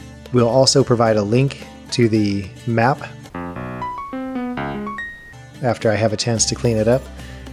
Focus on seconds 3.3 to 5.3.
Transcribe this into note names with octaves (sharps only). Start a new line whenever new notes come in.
F2
B1
B5
C#6
C4
B3
C#2
G#3
C#6
A#6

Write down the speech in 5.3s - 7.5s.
after I have a chance to clean it up.